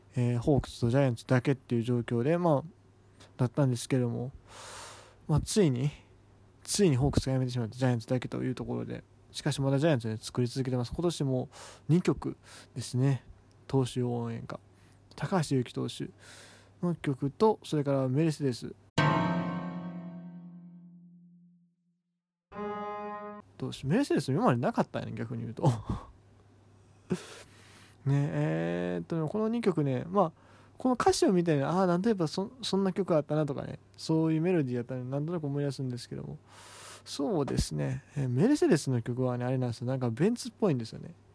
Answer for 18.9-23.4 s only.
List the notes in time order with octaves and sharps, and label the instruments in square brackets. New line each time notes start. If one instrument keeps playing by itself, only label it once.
[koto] F3 F#3 C4 D#4 E5
[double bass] G#3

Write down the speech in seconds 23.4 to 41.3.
投手。メルセデス今までなかったんやね、逆に言うと ねえー、っとね、この2曲ね、まあ、この歌詞を見てね、ああ、なんといえばそそんな曲あったなとかね、そういうメロディーやったら、ね、なんとなく思い出すんですけども、そうですね、えメルセデスの曲はね、あれなんですよ、なんかベンツっぽいんですよね。